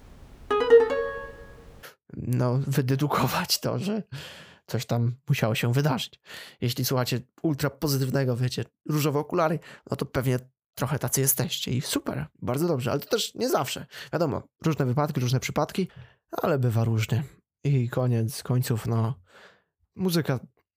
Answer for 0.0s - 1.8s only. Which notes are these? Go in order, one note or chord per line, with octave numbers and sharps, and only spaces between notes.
G#4
B4
A#4
A4
C#5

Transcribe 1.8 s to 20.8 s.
no, wydedukować to, że coś tam musiało się wydarzyć. Jeśli słuchacie ultra pozytywnego, wiecie, różowe okulary, no to pewnie trochę tacy jesteście i super, bardzo dobrze, ale to też nie zawsze. Wiadomo, różne wypadki, różne przypadki, ale bywa różnie. I koniec końców, no, muzyka